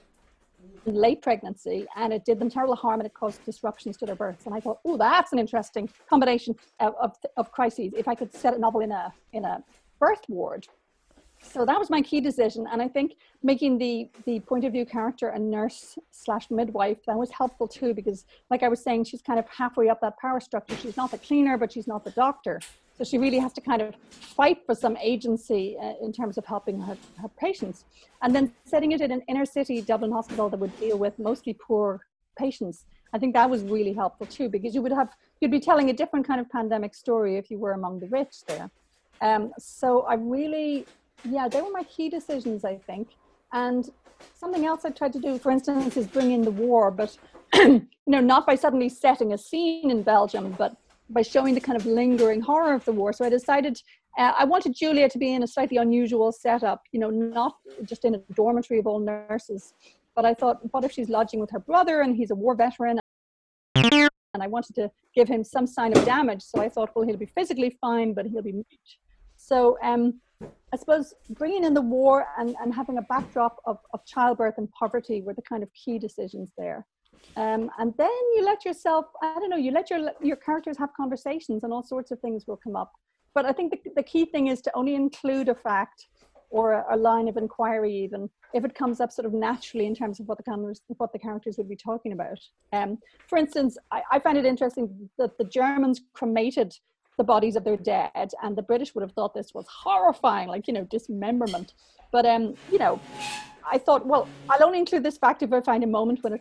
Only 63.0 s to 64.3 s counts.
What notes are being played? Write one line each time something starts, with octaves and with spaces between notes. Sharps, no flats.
C3
A#3
D4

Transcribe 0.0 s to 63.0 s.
in late pregnancy, and it did them terrible harm, and it caused disruptions to their births. And I thought, oh, that's an interesting combination of, of, of crises. If I could set a novel in a in a birth ward so that was my key decision and i think making the the point of view character a nurse slash midwife that was helpful too because like i was saying she's kind of halfway up that power structure. She's not the cleaner but she's not the doctor. So she really has to kind of fight for some agency uh, in terms of helping her, her patients. And then setting it in an inner city dublin hospital that would deal with mostly poor patients i think that was really helpful too because you would have you'd be telling a different kind of pandemic story if you were among the rich there. Um, so i really yeah, they were my key decisions, I think. And something else I tried to do, for instance, is bring in the war, but you know, not by suddenly setting a scene in Belgium, but by showing the kind of lingering horror of the war. So I decided uh, I wanted Julia to be in a slightly unusual setup, you know, not just in a dormitory of all nurses. But I thought, what if she's lodging with her brother and he's a war veteran